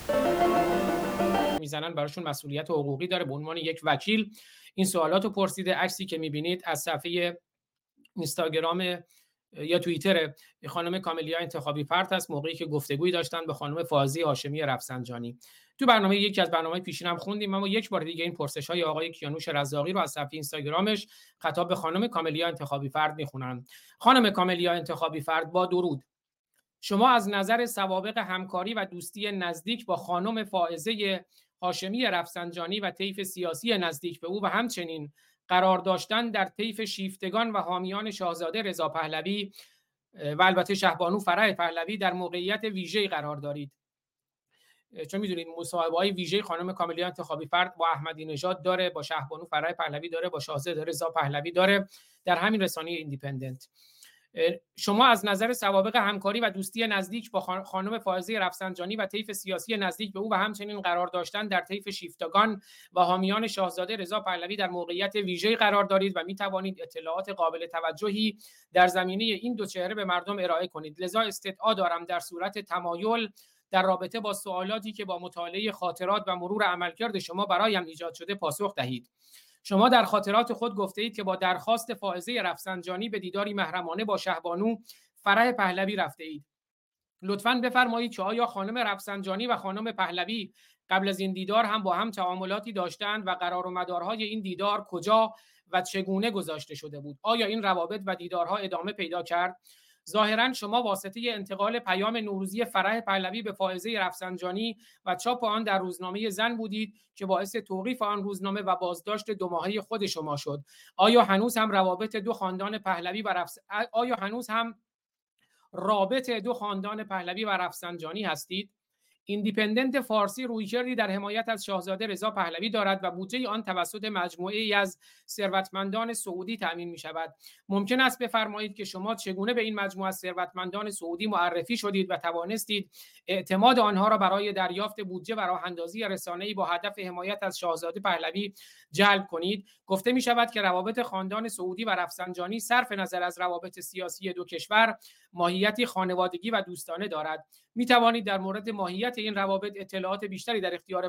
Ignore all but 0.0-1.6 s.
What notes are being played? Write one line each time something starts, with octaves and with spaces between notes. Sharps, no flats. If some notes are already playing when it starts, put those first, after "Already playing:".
A3 C4 D5
E3 F4
A3 C4 F4
E3 F4
G3 B3
E3 F4
G3 B3
G3 F4
B3 D4 G4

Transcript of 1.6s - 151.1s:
می‌زنن براشون مسئولیت حقوقی داره به عنوان یک وکیل این سوالات رو پرسیده. عکسی که می‌بینید از صفحه اینستاگرام یا توییتر خانم کاملیا انتخابی فرد هست موقعی که گفتگویی داشتن به خانم فازی هاشمی رفسنجانی. تو برنامه یکی از برنامه پیشین هم خوندیم اما یک بار دیگه این پرسش های آقای کیانوش رزاقی رو از صفحه اینستاگرامش خطاب به خانم کاملیا انتخابی فرد می‌خونن خانم کاملیا انتخابی فرد با درود. شما از نظر سوابق همکاری و دوستی نزدیک با خانم فائزه هاشمی رفسنجانی و طیف سیاسی نزدیک به او و همچنین قرار داشتن در طیف شیفتگان و حامیان شاهزاده رضا پهلوی و البته شهبانو فرح پهلوی در موقعیت ویژه قرار دارید. چون می‌دونید مصاحبه های ویژه خانم کاملیان انتخابی فرد با احمدی نژاد داره با شهبانو فرح پهلوی داره با شاهزاده رضا پهلوی داره در همین رسانه ایندیپندنت. شما از نظر سوابق همکاری و دوستی نزدیک با خانم فائزه رفسنجانی و طیف سیاسی نزدیک به او و همچنین قرار داشتن در طیف شیفتگان و حامیان شاهزاده رضا پهلوی در موقعیت ویژه قرار دارید و می توانید اطلاعات قابل توجهی در زمینه این دو چهره به مردم ارائه کنید. لذا استدعا دارم در صورت تمایل در رابطه با سوالاتی که با مطالعه خاطرات و مرور عملکرد شما برایم ایجاد شده پاسخ دهید. شما در خاطرات خود گفته اید که با درخواست فائزه رفسنجانی به دیداری محرمانه با شهبانو فرح پهلوی رفته اید لطفا بفرمایید که آیا خانم رفسنجانی و خانم پهلوی قبل از این دیدار هم با هم تعاملاتی داشتند و قرار و مدارهای این دیدار کجا و چگونه گذاشته شده بود؟ آیا این روابط و دیدارها ادامه پیدا کرد؟ ظاهرا شما واسطه انتقال پیام نوروزی فرح پهلوی به فائزه رفسنجانی و چاپ آن در روزنامه زن بودید که باعث توقیف آن روزنامه و بازداشت دو ماهه خود شما شد. آیا هنوز هم روابط دو خاندان پهلوی و رفس... آیا هنوز هم رابط دو خاندان پهلوی و رفسنجانی هستید؟ ایندیپندنت فارسی رویکردی در حمایت از شاهزاده رضا پهلوی دارد و بودجه آن توسط مجموعه ای از ثروتمندان سعودی تامین می شود ممکن است بفرمایید که شما چگونه به این مجموعه از ثروتمندان سعودی معرفی شدید و توانستید اعتماد آنها را برای دریافت بودجه و راه اندازی رسانه‌ای با هدف حمایت از شاهزاده پهلوی جلب کنید؟ گفته می شود که روابط خاندان سعودی و رفسنجانی صرف نظر از روابط سیاسی دو کشور ماهیتی خانوادگی و دوستانه دارد. می توانید در مورد ماهیت این روابط اطلاعات بیشتری در اختیار